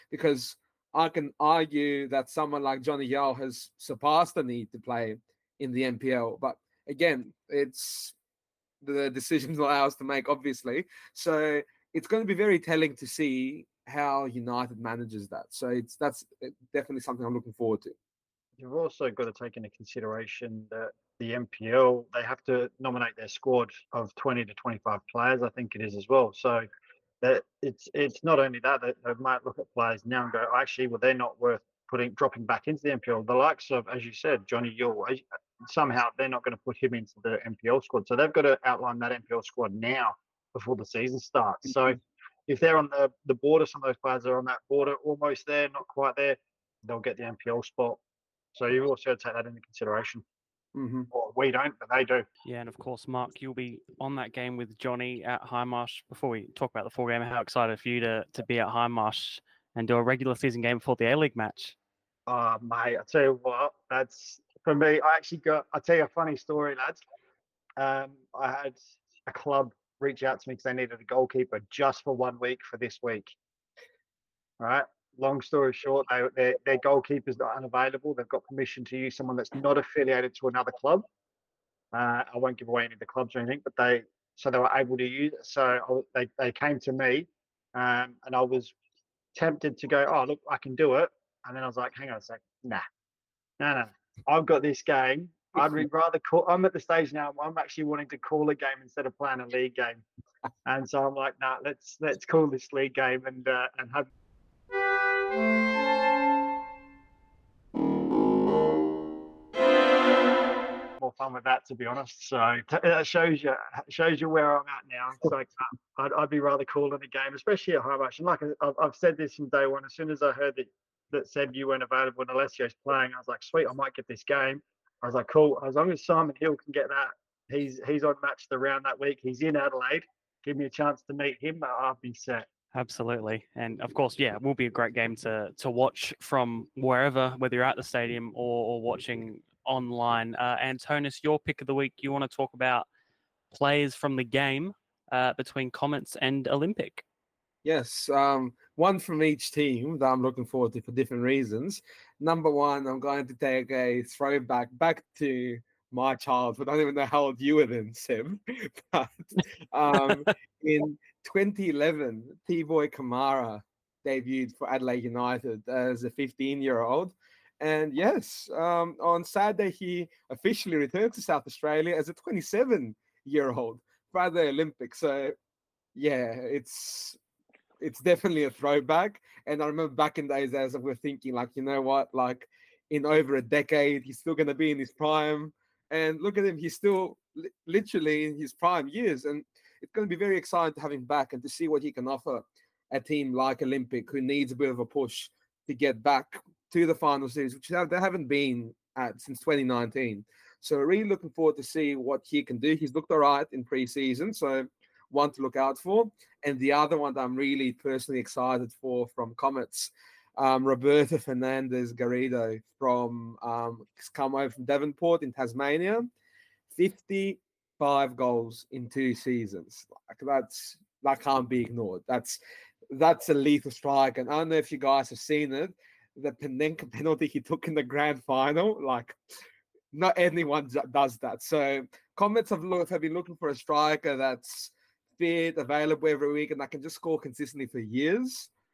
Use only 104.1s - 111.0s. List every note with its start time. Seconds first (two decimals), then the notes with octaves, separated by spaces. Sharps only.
104.72 G4 B4
105.31 A3 C5
105.73 C#4 A5
107.74 D#1
108.10 G#1
108.47 D#2
109.54 B3 C4 D4 F4 C5 E5